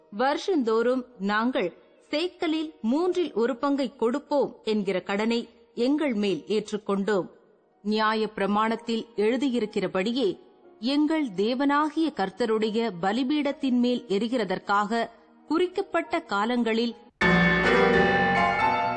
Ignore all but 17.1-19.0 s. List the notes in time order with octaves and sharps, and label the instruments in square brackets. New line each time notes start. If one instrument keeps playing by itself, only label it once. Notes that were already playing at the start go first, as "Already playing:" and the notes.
[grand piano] A#1 F3 F#4 A6 C#7
G3 A#3 B3 F#4 G4
F#1 A6
F5 G#5 C6 C#7
B2 A5 E6